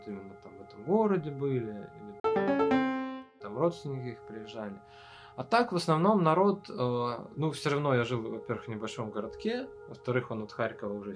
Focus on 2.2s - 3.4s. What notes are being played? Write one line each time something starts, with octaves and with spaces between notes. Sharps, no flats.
A4
G3
C#4
A4
C4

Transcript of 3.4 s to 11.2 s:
там родственники их приезжали. А так, в основном, народ, э, ну, все равно я жил, во-первых, в небольшом городке, во-вторых, он от Харькова уже